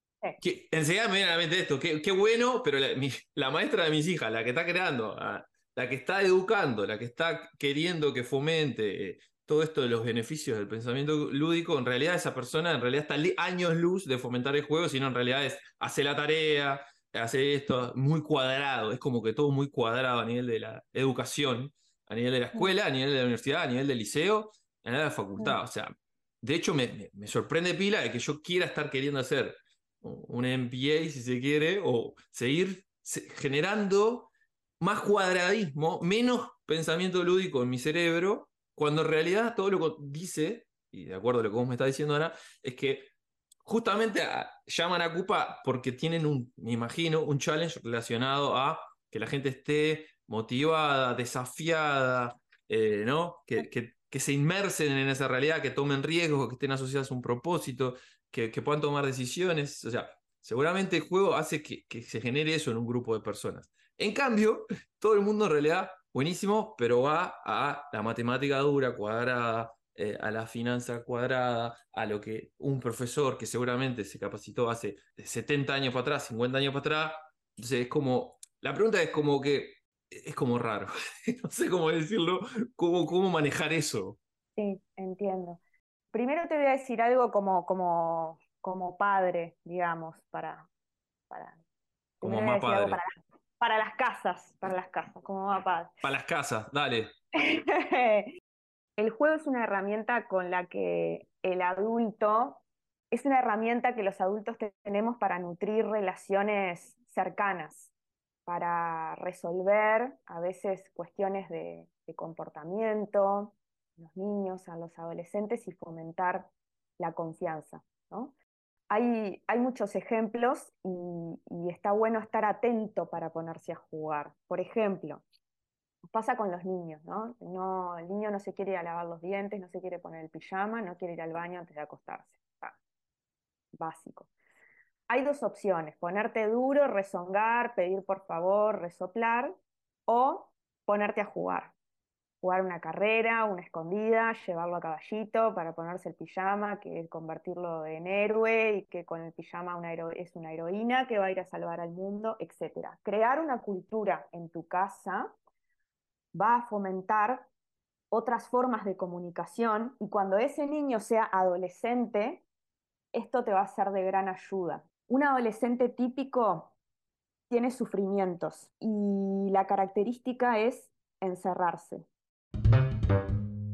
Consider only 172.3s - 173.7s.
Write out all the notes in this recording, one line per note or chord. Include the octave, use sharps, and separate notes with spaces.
G#2
A#2
C3
G#2
F2
G2
G#2